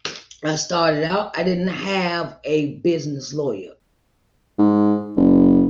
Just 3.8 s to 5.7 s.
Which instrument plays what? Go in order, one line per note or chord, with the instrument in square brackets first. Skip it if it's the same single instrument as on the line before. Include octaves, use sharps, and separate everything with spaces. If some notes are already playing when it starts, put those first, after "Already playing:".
[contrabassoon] G#2
F#1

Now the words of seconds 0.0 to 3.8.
I started out, I didn't have a business lawyer.